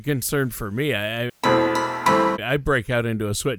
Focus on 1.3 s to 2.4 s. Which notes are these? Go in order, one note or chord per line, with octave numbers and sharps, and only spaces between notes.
E2 B2 A3 C4 B5
B5
G2 E3 A3 C4 B5